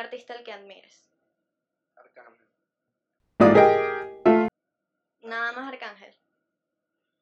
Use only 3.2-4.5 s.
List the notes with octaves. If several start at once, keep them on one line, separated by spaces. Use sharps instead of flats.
A1 G#2 F4 D5 D#6
G4 G#4 A#4 D#5 G5
A3 F4 E5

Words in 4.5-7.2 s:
Nada más Arcángel.